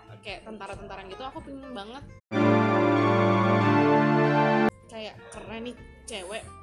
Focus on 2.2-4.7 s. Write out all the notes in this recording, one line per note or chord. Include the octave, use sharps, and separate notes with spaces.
A2 G3 D4 F4 D6
C#6
D3 A3 D4 F4 A5
G5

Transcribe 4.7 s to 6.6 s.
kayak keren nih cewek